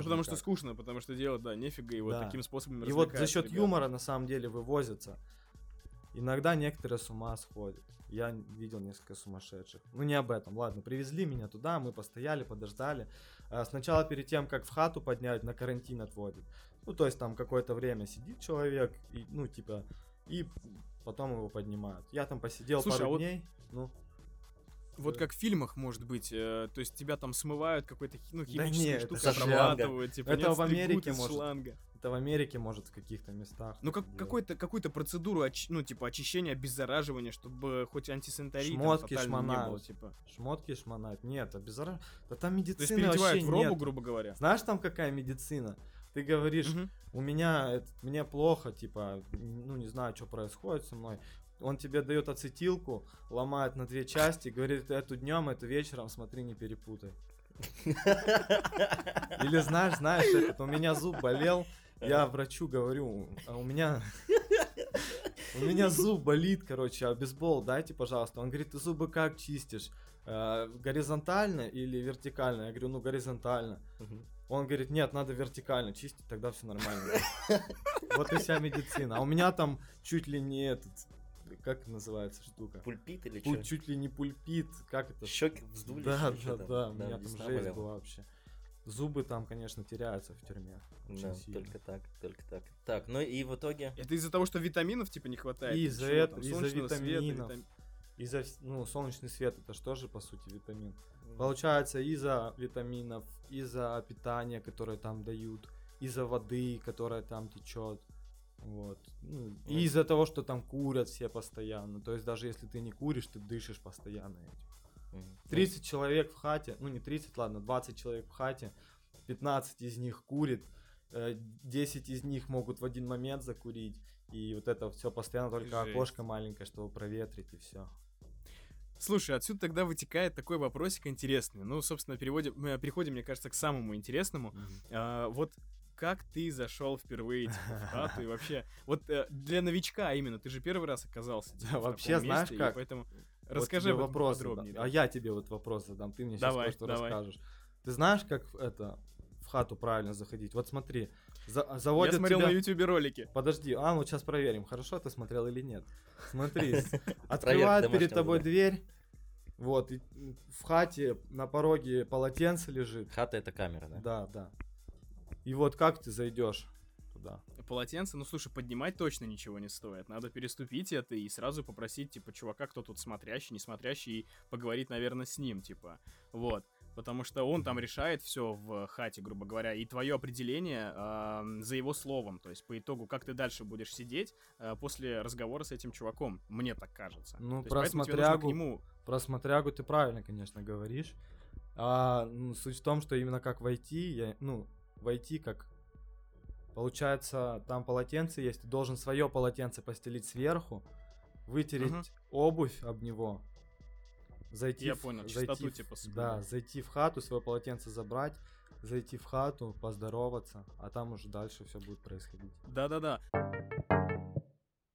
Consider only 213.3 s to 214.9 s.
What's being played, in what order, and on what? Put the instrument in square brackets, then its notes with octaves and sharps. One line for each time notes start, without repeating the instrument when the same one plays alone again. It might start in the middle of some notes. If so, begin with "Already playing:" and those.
[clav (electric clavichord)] G2 D3 G3 C4 A4
A#4
A4
F#2 D3 G3 A#3 G#4
A4